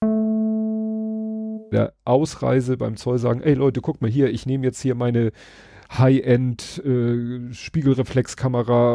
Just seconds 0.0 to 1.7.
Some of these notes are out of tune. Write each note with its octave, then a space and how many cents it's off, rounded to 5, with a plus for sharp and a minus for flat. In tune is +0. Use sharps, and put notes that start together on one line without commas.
A3 -10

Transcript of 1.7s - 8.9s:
der Ausreise beim Zoll sagen, ey Leute, guck mal hier, ich nehme jetzt hier meine High-End äh, Spiegelreflexkamera